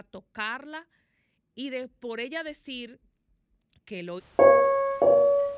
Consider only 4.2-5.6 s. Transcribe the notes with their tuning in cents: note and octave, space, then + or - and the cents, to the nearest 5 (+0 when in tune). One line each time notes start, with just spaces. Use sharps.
C#5 -20
C#5 +35